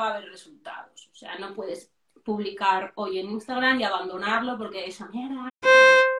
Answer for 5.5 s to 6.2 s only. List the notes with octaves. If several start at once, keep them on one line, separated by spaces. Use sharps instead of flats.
C5